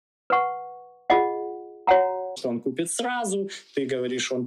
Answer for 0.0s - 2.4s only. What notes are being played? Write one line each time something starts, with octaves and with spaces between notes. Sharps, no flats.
B4 F#5 C#6
F4 G#4 D#5 F#5
F#4 C#5 F#5 A#5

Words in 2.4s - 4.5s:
что он купит сразу, ты говоришь, он